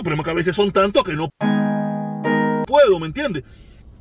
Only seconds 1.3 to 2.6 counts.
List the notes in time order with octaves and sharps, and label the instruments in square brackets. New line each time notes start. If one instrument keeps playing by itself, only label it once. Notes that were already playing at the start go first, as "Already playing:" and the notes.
[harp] D#3 G#3 B3 G#5
D#3 G#3 B3 A#4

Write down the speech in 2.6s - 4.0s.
puedo, ¿me entiendes?